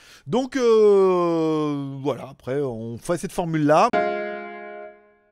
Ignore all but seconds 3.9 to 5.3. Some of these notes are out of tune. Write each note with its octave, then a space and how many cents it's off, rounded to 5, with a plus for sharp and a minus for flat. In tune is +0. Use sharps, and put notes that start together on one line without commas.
G#3 +0 F4 +0 F5 +0